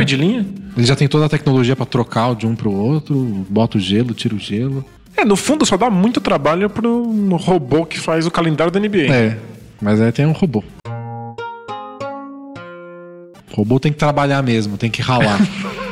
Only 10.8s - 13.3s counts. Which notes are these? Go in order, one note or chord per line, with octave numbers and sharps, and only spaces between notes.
A#2
A#4
C4 G#4
C#4
F3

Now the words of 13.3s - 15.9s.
O robô tem que trabalhar mesmo, tem que ralar.